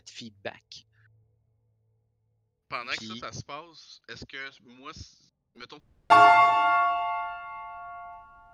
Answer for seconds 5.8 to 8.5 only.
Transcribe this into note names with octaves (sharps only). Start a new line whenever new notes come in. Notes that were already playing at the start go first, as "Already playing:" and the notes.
F5 A5 C#6